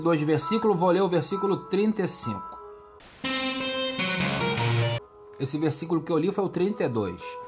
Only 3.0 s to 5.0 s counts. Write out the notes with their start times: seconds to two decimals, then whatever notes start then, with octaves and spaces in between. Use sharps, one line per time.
3.24 C4
3.61 C5
3.99 F#3
4.20 C#2
4.41 A#4
4.57 A#2
4.82 D5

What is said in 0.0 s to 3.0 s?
dois versículos, vou ler o versículo 35.